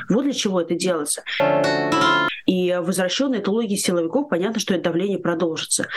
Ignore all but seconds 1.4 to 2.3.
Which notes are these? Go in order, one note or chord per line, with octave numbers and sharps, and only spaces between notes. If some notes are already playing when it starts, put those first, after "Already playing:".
Already playing: D3 F3 A3 C#4
F#4
E4
F4